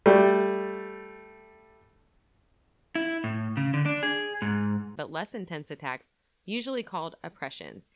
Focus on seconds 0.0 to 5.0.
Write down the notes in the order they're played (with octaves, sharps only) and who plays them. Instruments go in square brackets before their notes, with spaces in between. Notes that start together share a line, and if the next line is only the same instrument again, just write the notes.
[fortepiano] G3 A3
[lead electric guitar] E4
A2
C#3
D3
D4
G#4
G#2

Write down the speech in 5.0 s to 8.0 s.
but less intense attacks usually called oppressions.